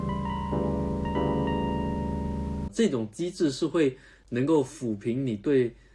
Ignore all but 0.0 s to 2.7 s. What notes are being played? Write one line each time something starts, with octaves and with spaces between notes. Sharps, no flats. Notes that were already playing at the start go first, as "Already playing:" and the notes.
Already playing: D2 C#3 E3 G3 C6
B5
A#5
B5
D2 C#3 E3 G3
A#5
D2 C#3 E3 G3 B5
A#5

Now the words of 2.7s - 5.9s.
这种机制是会能够抚平你对